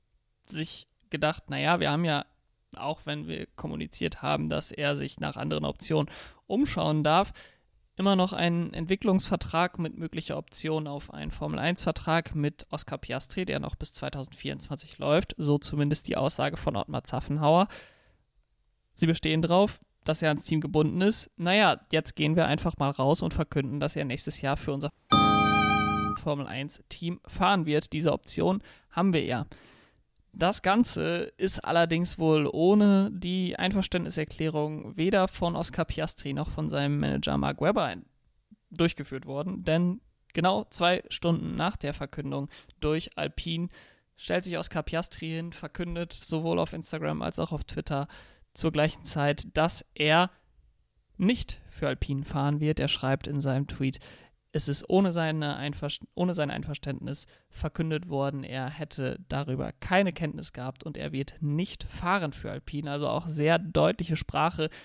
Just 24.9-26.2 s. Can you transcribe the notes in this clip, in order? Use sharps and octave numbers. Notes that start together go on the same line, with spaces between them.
D#2 G#2 C#3 G5 D#6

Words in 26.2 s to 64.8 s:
Formel 1-Team fahren wird. Diese Option haben wir ja. Das Ganze ist allerdings wohl ohne die Einverständniserklärung weder von Oscar Piastri noch von seinem Manager Mark Webber durchgeführt worden, denn genau zwei Stunden nach der Verkündung durch Alpine stellt sich Oscar Piastri hin, verkündet sowohl auf Instagram als auch auf Twitter zur gleichen Zeit, dass er nicht für Alpine fahren wird. Er schreibt in seinem Tweet, es ist ohne, seine ohne sein Einverständnis verkündet worden, er hätte darüber keine Kenntnis gehabt und er wird nicht fahren für Alpine. Also auch sehr deutliche Sprache,